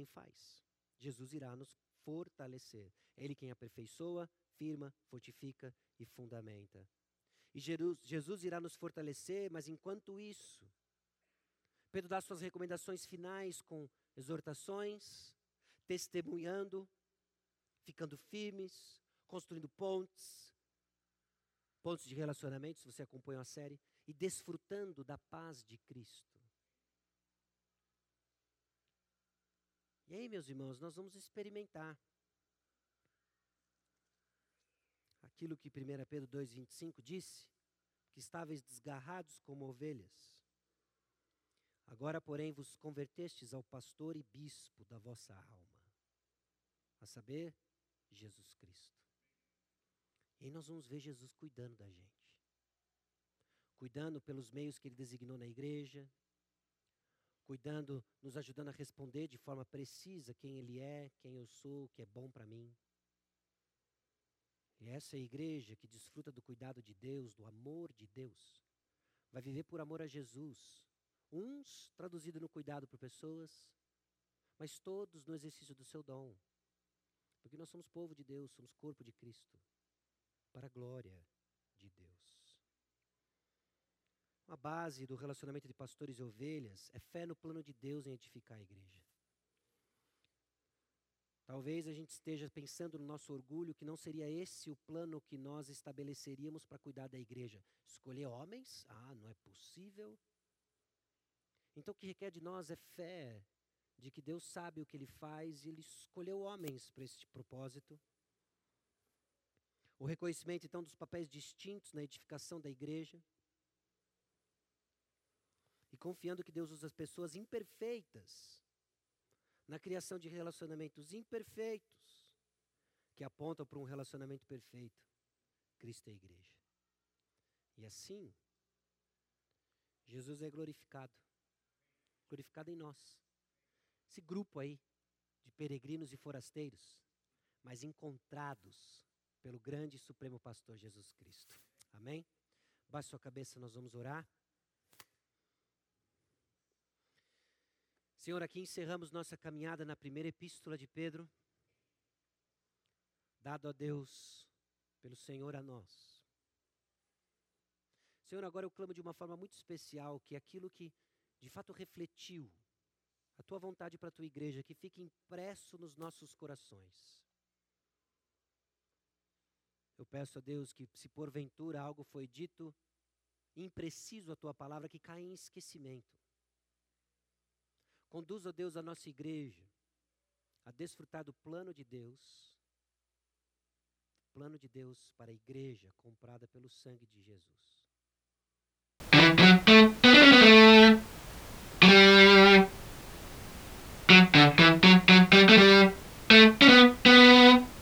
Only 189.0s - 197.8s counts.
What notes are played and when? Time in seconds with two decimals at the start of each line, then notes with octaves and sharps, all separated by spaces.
189.14 D3
189.18 E3
189.39 E3
189.42 F#3
189.68 A3
190.04 B3
190.14 D4
190.23 C#4
190.32 B3
190.41 A3
191.83 F#3
191.88 G3
194.10 F#3
194.35 D3
194.59 E3
194.84 F#3
195.09 F#3
195.33 G3
195.49 A3
195.57 G3
196.31 A3
196.62 C#4
196.69 B3
197.06 B3